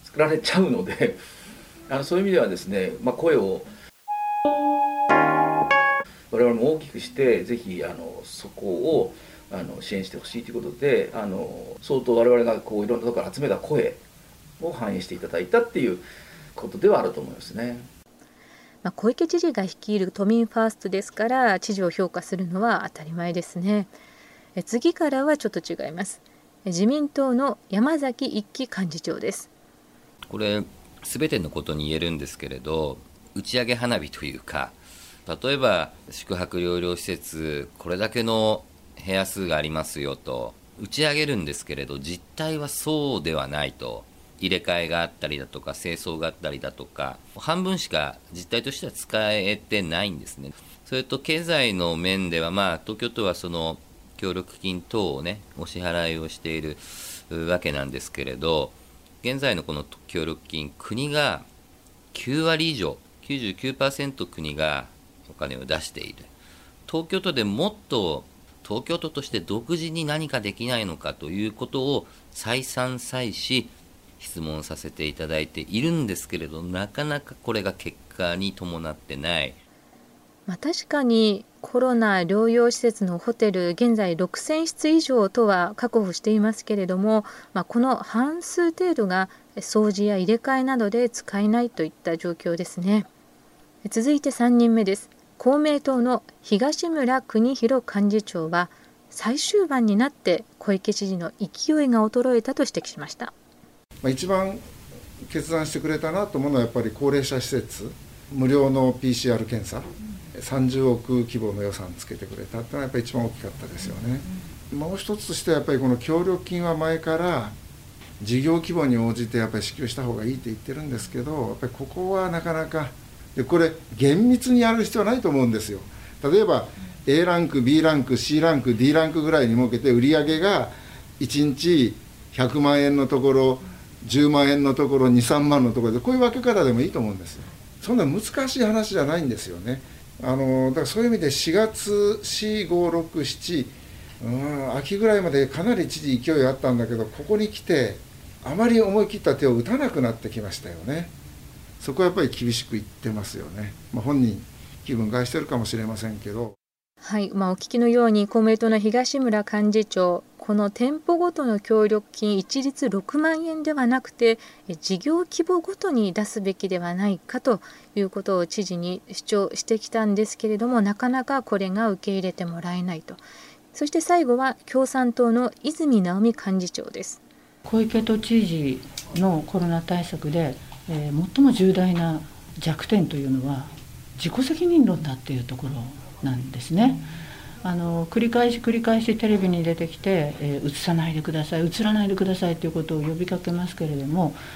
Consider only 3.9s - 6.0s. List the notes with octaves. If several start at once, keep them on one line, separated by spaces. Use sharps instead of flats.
G#5
D4
D#2 C#4 F4
C#5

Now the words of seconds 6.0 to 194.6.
我々も大きくしてぜひあのそこをあの支援してほしいということであの相当我々がこういろんなところから集めた声を反映していただいたっていうことではあると思いますね。まあ、小池知事が率いる都民ファーストですから知事を評価するのは当たり前ですね。え次からはちょっと違います。自民党の山崎一樹幹事長です。これ全てのことに言えるんですけれど打ち上げ花火というか例えば宿泊療養施設これだけの部屋数がありますよと打ち上げるんですけれど実態はそうではないと入れ替えがあったりだとか清掃があったりだとか半分しか実態としては使えてないんですね。それと経済の面ではまあ東京都はその協力金等をねお支払いをしているわけなんですけれど現在のこの協力金国が 9割以上99%国が お金を出している。東京都でもっと東京都として独自に何かできないのかということを再三再し質問させていただいているんですけれどなかなかこれが結果に伴ってない。まあ、確かにコロナ療養施設のホテル現在6000室以上とは確保していますけれども、まあ、この半数程度が掃除や入れ替えなどで使えないといった状況ですね。続いて3人目です。公明党の東村邦弘幹事長は最終盤になって小池知事の勢いが衰えたと指摘しました。一番決断してくれたなと思うのはやっぱり高齢者施設 無料の PCR 検査 30億規模の予算つけてくれたっていうのはやっぱり一番大きかったですよね。もう一つとしてはやっぱりこの協力金は前から事業規模に応じてやっぱり支給した方がいいって言ってるんですけどやっぱりここはなかなかでこれ厳密にやる必要はないと思うんですよ。例えば A ランク B ランク C ランク D ランクぐらいに設けて売り上げが 1日 100万円のところ 10万円のところ23万のところでこういう分け方でもいいと思うんですよ。そんな難しい話じゃないんですよね。あのだからそういう意味で4月4567 うん秋ぐらいまでかなり一時勢いあったんだけどここに来てあまり思い切った手を打たなくなってきましたよねそこはやっぱり厳しく言ってますよね、まあ、本人気分害してるかもしれませんけど はい、まあ、お聞きのように公明党の東村幹事長この店舗ごとの協力金一律6万円ではなくて 事業規模ごとに出すべきではないかということを知事に主張してきたんですけれどもなかなかこれが受け入れてもらえないとそして最後は共産党の泉直美幹事長です小池都知事のコロナ対策で、えー、最も重大な弱点というのは自己責任論だっていうところなんですね。あの繰り返し繰り返しテレビに出てきて、えー、映さないでください映らないでくださいということを呼びかけますけれども